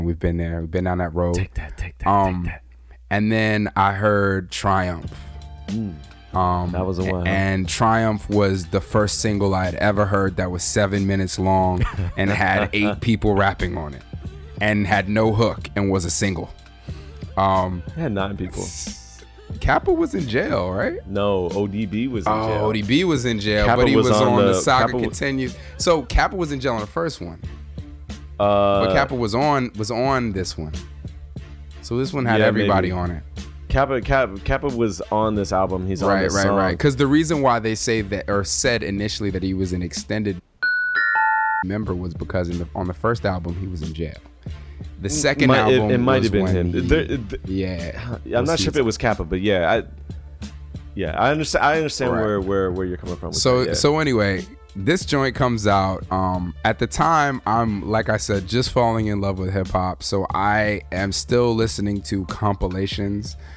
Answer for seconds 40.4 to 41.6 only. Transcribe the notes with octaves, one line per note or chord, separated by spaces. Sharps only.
F#6
F6 A6 A#6
A5